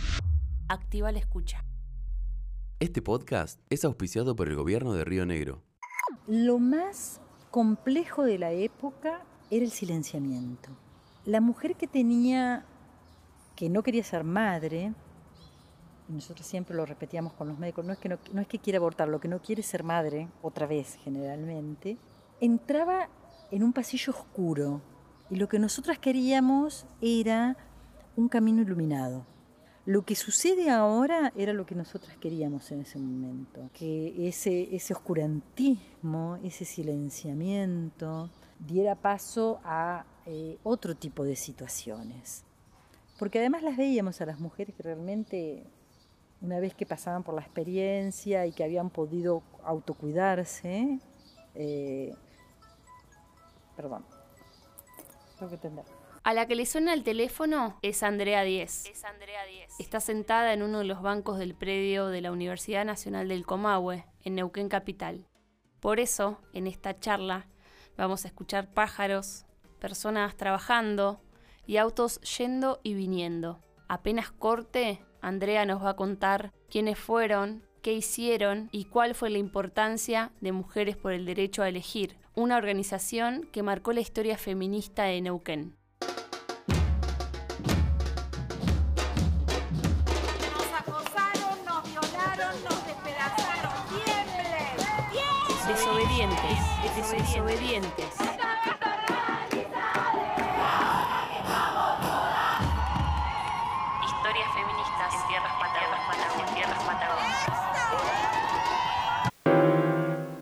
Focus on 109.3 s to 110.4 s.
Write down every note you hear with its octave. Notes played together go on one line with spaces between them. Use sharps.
D#3 E3 C4 F4 G4 C#5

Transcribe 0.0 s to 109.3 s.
Activa la escucha. Este podcast es auspiciado por el gobierno de Río Negro. Lo más complejo de la época era el silenciamiento. La mujer que tenía, que no quería ser madre, y nosotros siempre lo repetíamos con los médicos, no es, que no, no es que quiera abortar, lo que no quiere es ser madre, otra vez generalmente, entraba en un pasillo oscuro y lo que nosotras queríamos era un camino iluminado. Lo que sucede ahora era lo que nosotras queríamos en ese momento, que ese, ese oscurantismo, ese silenciamiento diera paso a eh, otro tipo de situaciones. Porque además las veíamos a las mujeres que realmente, una vez que pasaban por la experiencia y que habían podido autocuidarse, eh, perdón, tengo que entender. A la que le suena el teléfono es Andrea Díez. Es Andrea Díez. Está sentada en uno de los bancos del predio de la Universidad Nacional del Comahue, en Neuquén Capital. Por eso, en esta charla, vamos a escuchar pájaros, personas trabajando y autos yendo y viniendo. Apenas corte, Andrea nos va a contar quiénes fueron, qué hicieron y cuál fue la importancia de Mujeres por el Derecho a Elegir, una organización que marcó la historia feminista de Neuquén. Nos acosaron, nos violaron, nos despedazaron. ¡Tiemble! ¡Tiemble! Desobedientes, desobedientes. Historias